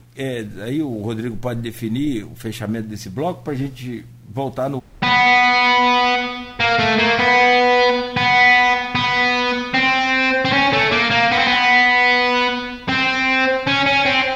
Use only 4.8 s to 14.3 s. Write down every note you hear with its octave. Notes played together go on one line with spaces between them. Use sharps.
B3
A#3
A3
A#3
B3
B3
B3
C4
C4
C#4
A3
A#3
A#3
B3
C4
B3
C4
C#4
C#4
C4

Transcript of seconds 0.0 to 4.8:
é, aí o Rodrigo pode definir o fechamento desse bloco para a gente voltar no